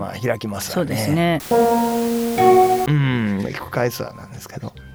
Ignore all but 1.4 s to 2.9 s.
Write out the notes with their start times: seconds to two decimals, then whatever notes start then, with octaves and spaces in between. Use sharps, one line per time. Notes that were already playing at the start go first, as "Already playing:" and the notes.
1.51 A#3
2.38 F#4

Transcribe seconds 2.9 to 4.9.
うん、行く回数はなんですけど。